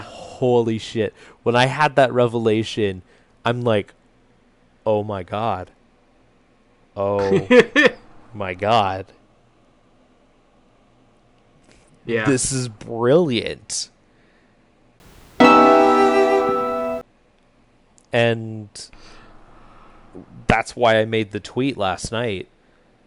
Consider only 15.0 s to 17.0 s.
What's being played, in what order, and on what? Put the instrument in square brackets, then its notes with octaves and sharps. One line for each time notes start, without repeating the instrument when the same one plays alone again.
[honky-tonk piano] B3 [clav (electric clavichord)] C#4 D#4 [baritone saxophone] G4 [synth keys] E5 E6